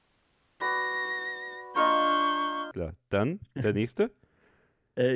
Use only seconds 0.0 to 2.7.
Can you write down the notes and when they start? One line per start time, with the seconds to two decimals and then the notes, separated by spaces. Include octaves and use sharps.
0.61 F#4 B4 D5 A#6
1.76 A#3 D4 F4 D#5 C#6 G6